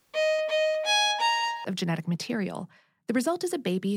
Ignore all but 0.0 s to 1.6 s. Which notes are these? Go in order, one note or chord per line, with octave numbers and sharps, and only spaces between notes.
D#5
D#5
G#5
A#5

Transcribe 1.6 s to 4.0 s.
of genetic material. The result is a baby